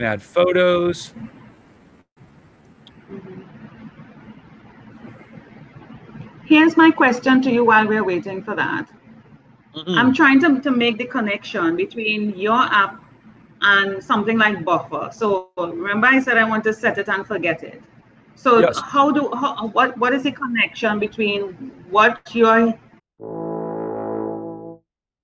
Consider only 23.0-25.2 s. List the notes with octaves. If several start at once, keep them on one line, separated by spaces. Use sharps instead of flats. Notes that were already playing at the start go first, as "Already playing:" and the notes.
A1 A2 E3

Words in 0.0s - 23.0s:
add photos. Here's my question to you while we're waiting for that. Mm-hmm. I'm trying to, to make the connection between your app and something like Buffer. So remember I said I want to set it and forget it. So yes. how do how, what what is the connection between what you're